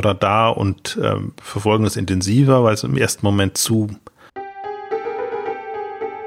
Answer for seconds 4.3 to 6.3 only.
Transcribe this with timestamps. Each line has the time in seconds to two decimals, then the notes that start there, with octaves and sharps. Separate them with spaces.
4.36 G4
4.64 G#4
4.91 G4 A4
5.05 G#4 A#4
5.18 A4 B4
5.32 G#4 A#4
5.46 G4 A4
5.74 G#4
6.01 G4 A4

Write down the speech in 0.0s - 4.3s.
Radar und ähm, verfolgen es intensiver, weil es im ersten Moment zu,